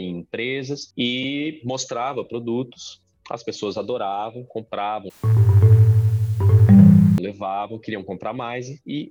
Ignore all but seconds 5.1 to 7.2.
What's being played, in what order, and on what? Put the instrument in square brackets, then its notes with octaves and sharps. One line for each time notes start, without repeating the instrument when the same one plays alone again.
[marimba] A2
G2
G2
A2
G2
A2
G3
E3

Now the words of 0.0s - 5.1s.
em empresas e mostrava produtos as pessoas adoravam, compravam,